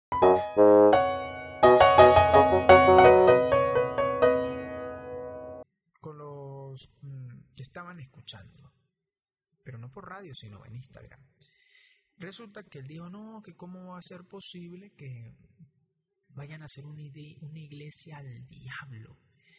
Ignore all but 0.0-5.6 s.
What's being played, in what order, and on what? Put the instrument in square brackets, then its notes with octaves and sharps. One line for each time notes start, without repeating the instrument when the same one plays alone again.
[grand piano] B5
[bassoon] F#2 [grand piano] D#5 G#5
[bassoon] G#2
[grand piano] C#5 F#5
[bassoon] B2 [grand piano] D#5 G#5
[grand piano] C#5 F#5
[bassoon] B2 [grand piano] D#5 G#5
[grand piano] D#5 G#5
[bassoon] C#3 [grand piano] D#5 G#5
[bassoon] F#3
[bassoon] F#3 [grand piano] C#5 F#5
[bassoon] F#3
[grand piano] F#5
B4 D#5
B4 D#5
C#5
B4
C#5
B4 D#5